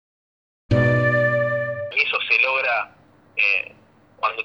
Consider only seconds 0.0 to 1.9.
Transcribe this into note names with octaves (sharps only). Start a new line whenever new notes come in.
G#2 B2 D5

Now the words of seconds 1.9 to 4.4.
mí eso se logra eh, cuando